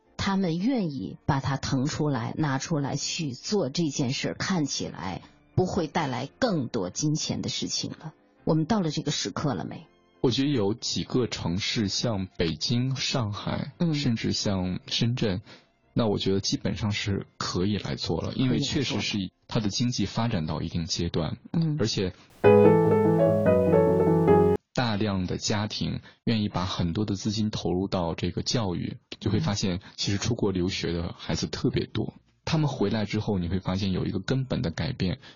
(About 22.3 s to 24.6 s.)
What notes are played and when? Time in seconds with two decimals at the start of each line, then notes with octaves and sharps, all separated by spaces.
22.44 G#2 G#4 B4
22.64 E3 A4
22.85 G#2
22.91 A4
23.05 E3
23.18 C#5 E5
23.25 G#2
23.45 F#2 B4 D#5
23.67 E3
23.72 A4 C#5
23.87 F#2
24.00 A4
24.07 E3
24.28 F#2 G#4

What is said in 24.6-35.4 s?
大量的家庭愿意把很多的资金投入到这个教育，就会发现其实出国留学的孩子特别多。他们回来之后，你会发现有一个根本的改变，